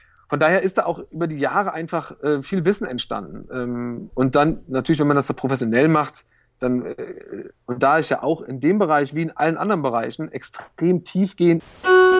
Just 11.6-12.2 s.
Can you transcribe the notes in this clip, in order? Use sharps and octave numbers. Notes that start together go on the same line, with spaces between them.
F#4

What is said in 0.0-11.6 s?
von daher ist da auch über die Jahre einfach äh, viel Wissen entstanden. Ähm, und dann natürlich, wenn man das so professionell macht, dann, äh, und da ich ja auch in dem Bereich wie in allen anderen Bereichen extrem tiefgehend